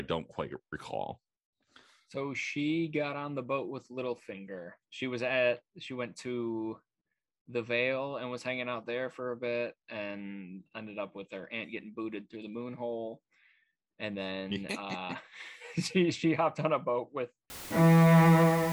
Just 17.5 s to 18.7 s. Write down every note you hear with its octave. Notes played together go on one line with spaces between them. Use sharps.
E3